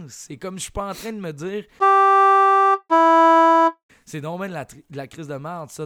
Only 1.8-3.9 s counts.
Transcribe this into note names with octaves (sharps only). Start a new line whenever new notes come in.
G4
E4